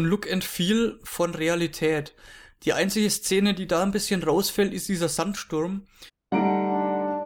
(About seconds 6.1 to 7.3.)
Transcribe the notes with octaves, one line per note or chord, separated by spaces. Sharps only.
D3 G3 A3 D#4 F#5 A#5 D7
D4